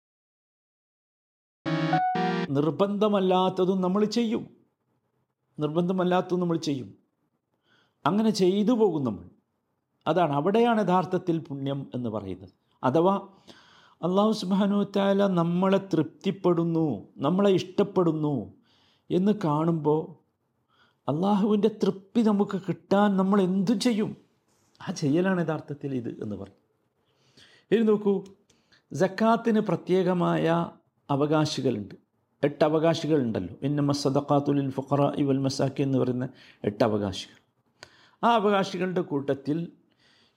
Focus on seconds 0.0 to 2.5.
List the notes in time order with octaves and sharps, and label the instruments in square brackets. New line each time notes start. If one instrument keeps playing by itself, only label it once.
[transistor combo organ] D#3 E3 C#4
[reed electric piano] F#5
[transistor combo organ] F3 G3 A#3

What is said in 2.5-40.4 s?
നിർബന്ധമല്ലാത്തതും നമ്മൾ ചെയ്യും. നിർബന്ധമല്ലാത്തതും നമ്മൾ ചെയ്യും. അങ്ങനെ ചെയ്തു പോകും നമ്മൾ. അതാണ് അവിടെയാണ് യഥാർത്ഥത്തിൽ പുണ്യം എന്ന് പറയുന്നത്. അഥവാ അള്ളാഹു സുബാനു താല നമ്മളെ തൃപ്തിപ്പെടുന്നു നമ്മളെ ഇഷ്ടപ്പെടുന്നു എന്ന് കാണുമ്പോൾ അള്ളാഹുവിന്റെ തൃപ്തി നമുക്ക് കിട്ടാൻ നമ്മൾ എന്തു ചെയ്യും. ആ ചെയ്യലാണ് യഥാർത്ഥത്തിൽ ഇത് എന്ന് പറയും ഇനി നോക്കൂ ജക്കാത്തിന് പ്രത്യേകമായ അവകാശികളുണ്ട്. എട്ട് അവകാശികളുണ്ടല്ലോ. ഇന്നമ മസദക്കാത്തുലിൽ ഫുഖറ ഇവൽ മസാക്കി എന്ന് പറയുന്ന എട്ട് അവകാശികൾ. ആ അവകാശികളുടെ കൂട്ടത്തിൽ